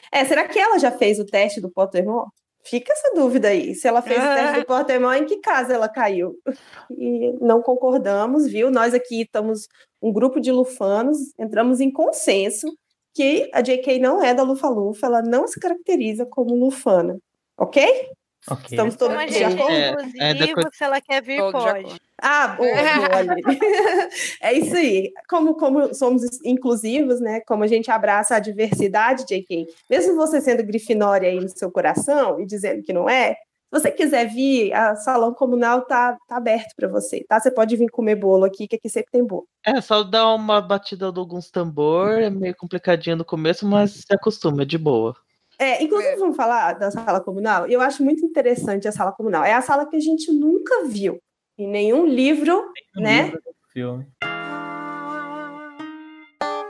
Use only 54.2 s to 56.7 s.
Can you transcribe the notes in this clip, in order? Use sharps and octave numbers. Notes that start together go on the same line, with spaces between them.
E3 G#3 F5
D4
D#4
D4 G#4 G5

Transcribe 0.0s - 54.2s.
É, será que ela já fez o teste do Pottermore? Fica essa dúvida aí. Se ela fez o teste do Pottermore, em que casa ela caiu? E não concordamos, viu? Nós aqui estamos um grupo de lufanos, entramos em consenso que a JK não é da Lufa-Lufa, ela não se caracteriza como lufana, ok? Ok. Estamos todos Como a de gente acordo? é inclusivo, se ela quer vir, pode. Ah, boa, boa. É isso aí. Como, como somos inclusivos, né? Como a gente abraça a diversidade, JK, mesmo você sendo grifinória aí no seu coração e dizendo que não é, se você quiser vir, a salão comunal tá, tá aberto para você, tá? Você pode vir comer bolo aqui, que aqui sempre tem bolo. É, só dar uma batida de alguns tambor, é meio complicadinho no começo, mas se acostuma, é de boa. É, inclusive, vamos falar da sala comunal? Eu acho muito interessante a sala comunal. É a sala que a gente nunca viu em nenhum livro, né? Livro, Filme.